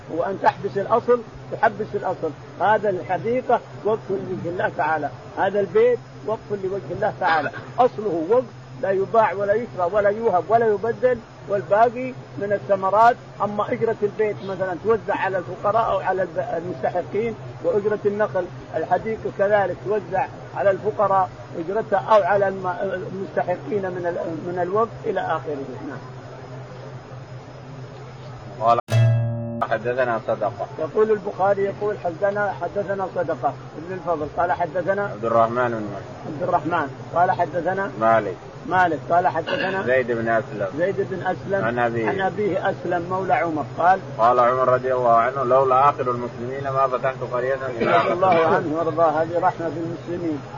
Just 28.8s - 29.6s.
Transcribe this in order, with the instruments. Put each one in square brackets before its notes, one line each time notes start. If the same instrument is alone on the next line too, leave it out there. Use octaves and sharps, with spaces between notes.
[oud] D#2 A#2 E5